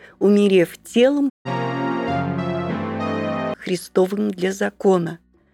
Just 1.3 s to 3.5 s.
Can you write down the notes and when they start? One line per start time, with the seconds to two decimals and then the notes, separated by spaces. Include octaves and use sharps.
1.45 C3 F3 A#3 C#4 A#5
2.07 F#2 C#3 F3 F5
2.38 E5
2.68 G2 E3 A3 C4
2.99 D#5